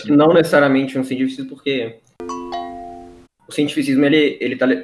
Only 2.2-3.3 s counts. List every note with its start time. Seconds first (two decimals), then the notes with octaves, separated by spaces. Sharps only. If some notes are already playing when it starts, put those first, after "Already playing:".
Already playing: C4 F4 A4
2.29 B5 C#6
2.52 F5 G5